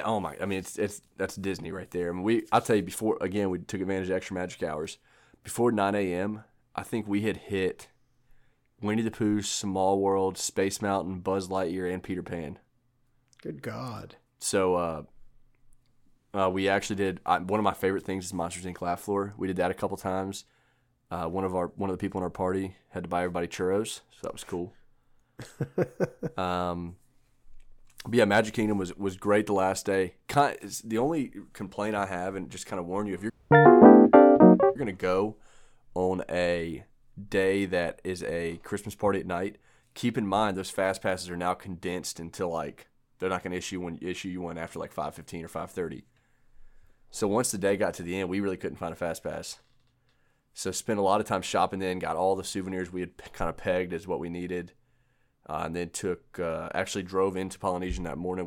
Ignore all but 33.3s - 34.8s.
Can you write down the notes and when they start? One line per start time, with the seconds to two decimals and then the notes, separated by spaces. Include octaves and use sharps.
33.51 D3 A#4 F5 A6
33.65 B3 F4 F#4 G#4
33.82 A3 B3 D4 E4 G4
34.13 C4 D4 G4 A4 D5 F5
34.40 F#3 A#3 D#4
34.60 G4 C#5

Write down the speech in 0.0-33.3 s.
Oh my. I mean, it's it's that's Disney right there. I mean, we. I'll tell you before. Again, we took advantage of extra magic hours. Before 9 a.m., I think we had hit Winnie the Pooh, Small World, Space Mountain, Buzz Lightyear, and Peter Pan. Good God. So uh, uh, we actually did. I, one of my favorite things is Monsters Inc. Laugh Floor. We did that a couple times. Uh, one of our one of the people in our party had to buy everybody churros, so that was cool. um, but yeah, Magic Kingdom was was great the last day. Kind it's the only complaint I have, and just kind of warn you, if you're